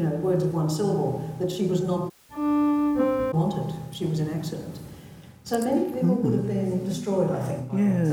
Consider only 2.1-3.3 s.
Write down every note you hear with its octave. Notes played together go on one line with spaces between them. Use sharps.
D4
C4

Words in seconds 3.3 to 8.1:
wanted, she was an accident. So many people would have been destroyed, I think, by Yeah.